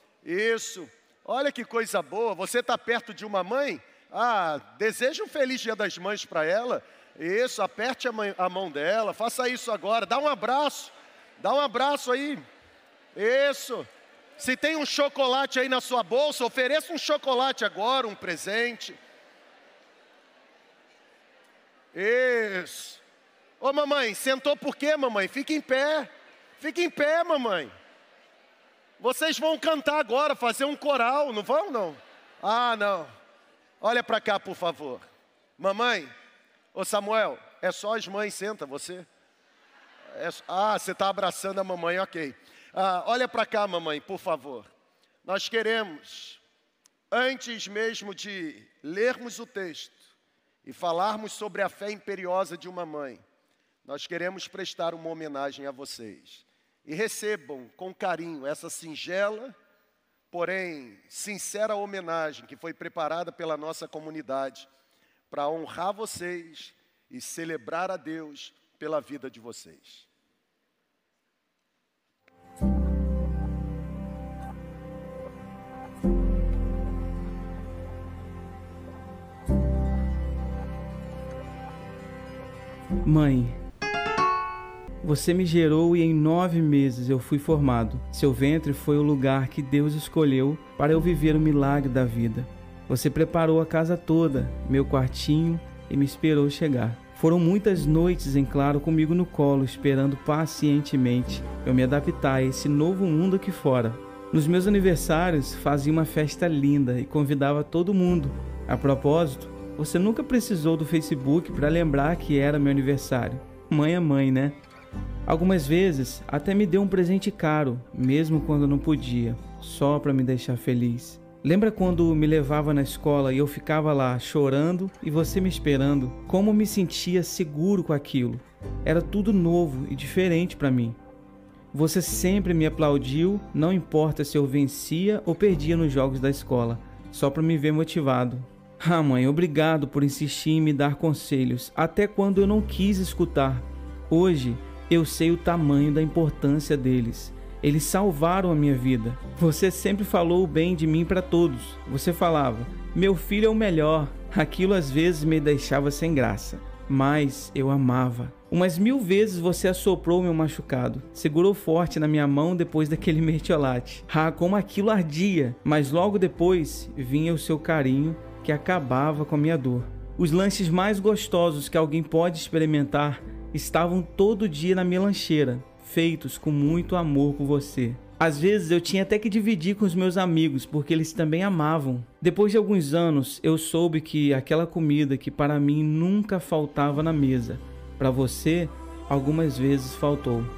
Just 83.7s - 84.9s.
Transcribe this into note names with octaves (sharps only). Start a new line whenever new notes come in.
G#4
F5
A4
F#4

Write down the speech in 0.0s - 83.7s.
Isso. Olha que coisa boa. Você está perto de uma mãe? Ah, deseja um feliz Dia das Mães para ela. Isso, aperte a, mão dela. Faça isso agora. Dá um abraço. Dá um abraço aí. Isso. Se tem um chocolate aí na sua bolsa, ofereça um chocolate agora, um presente. Isso. Ô mamãe, sentou por quê, mamãe? Fique em pé. Fique em pé, mamãe. Vocês vão cantar agora, fazer um coral, não vão não? Ah, não. Olha para cá, por favor. Mamãe, ô Samuel, é só as mães, senta você. É, ah, você está abraçando a mamãe, ok. Ah, olha para cá, mamãe, por favor. Nós queremos, antes mesmo de lermos o texto e falarmos sobre a fé imperiosa de uma mãe, nós queremos prestar uma homenagem a vocês. E recebam com carinho essa singela, porém sincera homenagem que foi preparada pela nossa comunidade para honrar vocês e celebrar a Deus pela vida de vocês. Mãe,